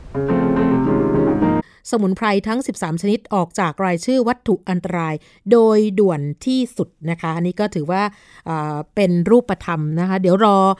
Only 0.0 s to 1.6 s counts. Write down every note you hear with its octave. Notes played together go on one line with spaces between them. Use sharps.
C#3
F3 A3 C4
C#3
F3 A3 C4
C3
D#3 G#3 C#4 F4
C3
D#3 G#3 C#4 F4
G#2
F3 A#3 D#4